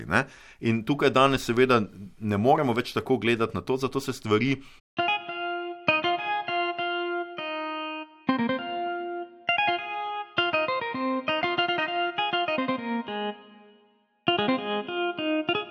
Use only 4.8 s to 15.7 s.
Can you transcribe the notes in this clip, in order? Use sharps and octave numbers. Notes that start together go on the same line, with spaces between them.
F4 F5
G#4 G#5
F4 F5
D#4 D#5
F4 F5
G#4 G#5
F4 F5
F4 F5
D#4 D#5
C4 C5
A#3 A#4
C4 C5
F4 F5
F5
G#5
F4 F5
G#4 G#5
F4 F5
D#4 D#5
C5
A#4
C4 C5
D#4 D#5
F4 F5
F4 F5
F4 F5
D#4 D#5
F4 F5
G#4 G#5
F4 F5
D#4 D#5
C4 C5
C4 C5
A#3 A#4
G#3 G#4
F4
G#3 G#4
C4 C5
G#3 G#4
F4
D#4
F4
G#4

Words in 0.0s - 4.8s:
Ne? In tukaj danes, seveda, ne moremo več tako gledati na to, zato se stvari